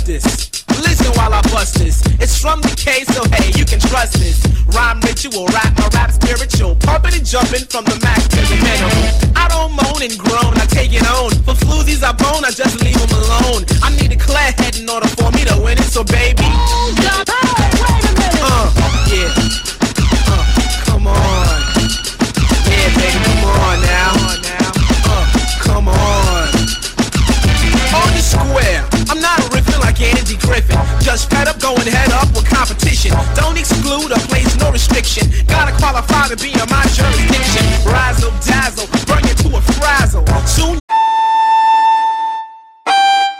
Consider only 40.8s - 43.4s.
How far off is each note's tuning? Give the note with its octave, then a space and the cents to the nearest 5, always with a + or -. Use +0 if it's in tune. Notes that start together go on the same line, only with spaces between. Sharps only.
A5 +20
G5 +10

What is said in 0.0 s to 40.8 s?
this. Listen while I bust this. It's from the K, so hey, you can trust this. Rhyme ritual, rap my rap spiritual. Pumping and jumping from the max to the minimum. I don't moan and groan, I take it on. For floozies I bone, I just leave them alone. I need a clear head in order for me to win it, so baby. Uh, Just fed up going head up with competition. Don't exclude or place no restriction. Gotta qualify to be in my jurisdiction. Razzle dazzle, burn you to a frazzle. Soon